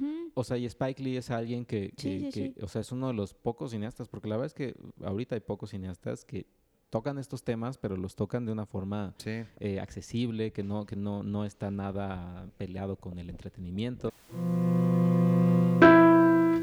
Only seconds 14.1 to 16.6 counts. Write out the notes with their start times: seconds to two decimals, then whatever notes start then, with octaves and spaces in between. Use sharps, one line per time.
14.32 B2 F3
15.82 E4 G6